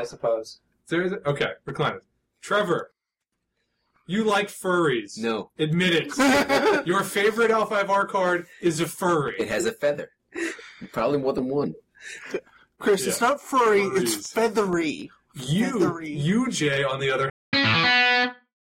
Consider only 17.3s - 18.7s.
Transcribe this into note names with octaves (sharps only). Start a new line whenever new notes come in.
C#4
A2
E3
B3